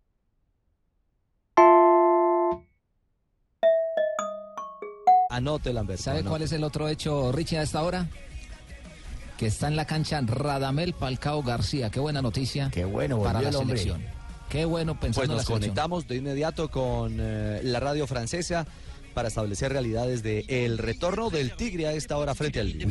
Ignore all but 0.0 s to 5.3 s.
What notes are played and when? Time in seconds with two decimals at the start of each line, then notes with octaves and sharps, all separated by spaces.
1.57 F4 E5 A5 C6
3.63 E5
3.97 D#5
4.19 D#6
4.58 C#6
4.82 G#4
5.07 F#5